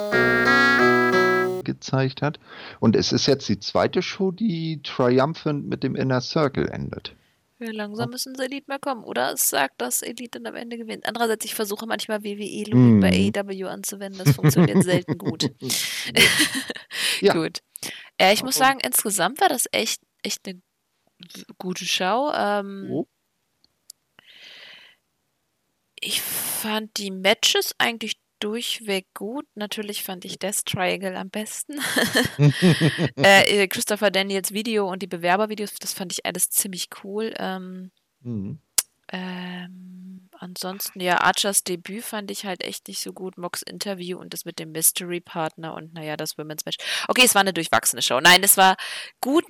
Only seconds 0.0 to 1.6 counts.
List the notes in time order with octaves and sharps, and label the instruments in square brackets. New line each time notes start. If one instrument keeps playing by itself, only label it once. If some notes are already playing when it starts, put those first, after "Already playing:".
Already playing: [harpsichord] G#3
[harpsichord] B1 [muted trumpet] A#3
[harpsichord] B3 [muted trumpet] C#4
[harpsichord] B2 [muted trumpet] E4
[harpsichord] F#3 [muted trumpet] E4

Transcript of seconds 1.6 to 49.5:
gezeigt hat. Und es ist jetzt die zweite Show, die triumphant mit dem Inner Circle endet. Ja, langsam müssen sie Elite mehr kommen. Oder es sagt, dass Elite dann am Ende gewinnt. Andererseits, ich versuche manchmal WWE-Logik mm. bei AEW anzuwenden. Das funktioniert selten gut. ja. Gut. Äh, ich muss sagen, insgesamt war das echt, echt eine gute Show. Ähm, oh. Ich fand die Matches eigentlich durchweg gut. Natürlich fand ich Death Triangle am besten. Äh, äh, Christopher Daniels Video und die Bewerbervideos, das fand ich alles ziemlich cool. Ähm, mhm. ähm, ansonsten, ja, Archers Debüt fand ich halt echt nicht so gut. Mox Interview und das mit dem Mystery Partner und naja, das Women's Match. Okay, es war eine durchwachsene Show. Nein, es war gut